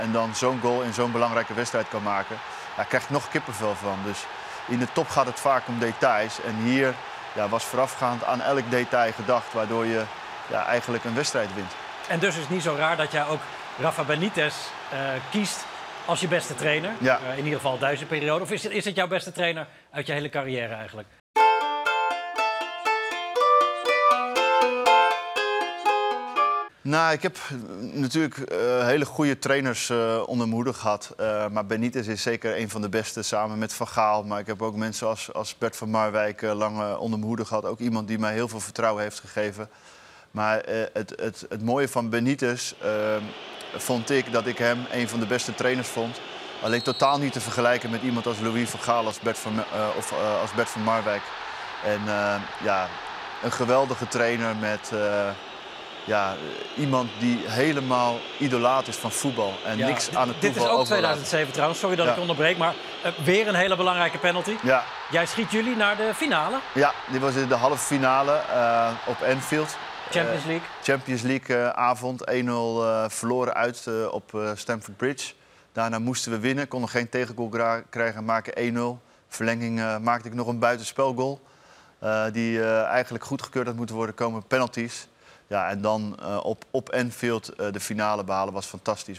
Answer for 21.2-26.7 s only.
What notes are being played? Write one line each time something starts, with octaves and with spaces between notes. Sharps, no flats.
A4 C5 F5
D4
A4 C5 F5
F4
A4 E5 A5
F4
A4 E5 A5
F4
B4 D5
F4
B4 D5
B3
F4 A4 C5
B3
F4 A4 C5
F4
G#4 C5
F4
G#4 C5
B3
F4 G#4 D5